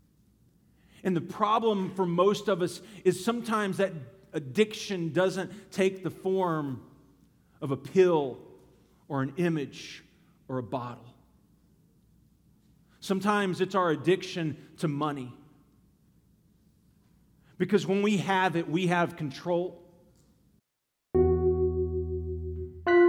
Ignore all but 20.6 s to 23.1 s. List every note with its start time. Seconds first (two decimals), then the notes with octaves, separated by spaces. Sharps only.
21.15 E2 F#4
22.87 F4 F#6 B6